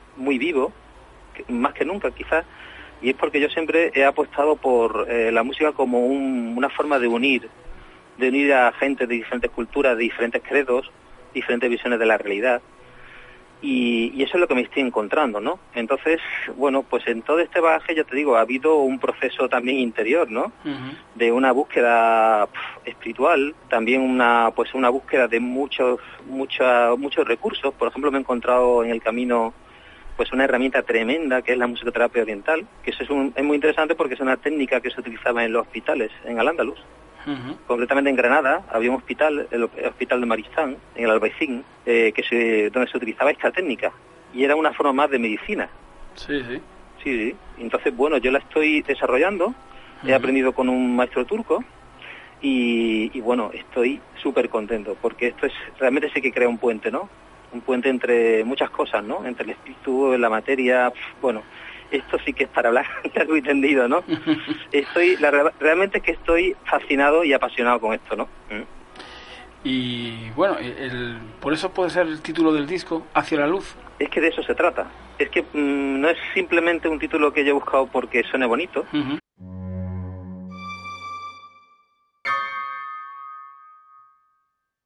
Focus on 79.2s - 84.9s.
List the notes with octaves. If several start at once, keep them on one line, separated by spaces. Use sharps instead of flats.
F#2
D6
C#6 D#6 G6 A6 C7 C#7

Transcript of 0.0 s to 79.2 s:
muy vivo, más que nunca quizás, y es porque yo siempre he apostado por eh, la música como una forma de unir, de unir a gente de diferentes culturas, de diferentes credos, diferentes visiones de la realidad y, eso es lo que me estoy encontrando, ¿no? Entonces, bueno, pues en todo este bagaje, ya te digo, ha habido un proceso también interior, ¿no? De una búsqueda espiritual, también una, pues una búsqueda de muchos, muchos, muchos recursos. Por ejemplo, me he encontrado en el camino pues una herramienta tremenda que es la musicoterapia oriental, que eso es, es muy interesante porque es una técnica que se utilizaba en los hospitales en Al-Ándalus Concretamente en Granada había un hospital, el hospital de Maristán, en el Albaicín, eh, que se, donde se utilizaba esta técnica. Y era una forma más de medicina. Sí, sí. Sí, sí. Entonces, bueno, yo la estoy desarrollando. He aprendido con un maestro turco. Y, bueno, estoy súper contento porque esto es realmente sí que crea un puente, ¿no? Un puente entre muchas cosas, ¿no? Entre el espíritu, la materia, bueno, esto sí que es para hablar largo y tendido, ¿no? Estoy, realmente es que estoy fascinado y apasionado con esto, ¿no? Mm. Y bueno, el, por eso puede ser el título del disco, Hacia la Luz. Es que de eso se trata. Es que mm, no es simplemente un título que yo he buscado porque suene bonito,